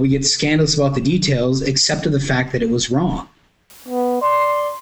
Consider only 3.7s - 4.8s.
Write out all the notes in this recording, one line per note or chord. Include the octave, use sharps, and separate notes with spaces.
B3
D5 C6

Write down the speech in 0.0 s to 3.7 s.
We get scandalous about the details, except to the fact that it was wrong.